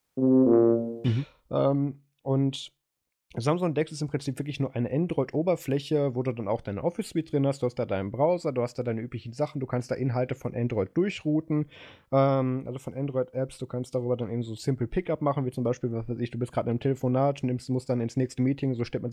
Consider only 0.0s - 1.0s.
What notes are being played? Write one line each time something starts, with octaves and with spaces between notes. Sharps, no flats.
C3
A#2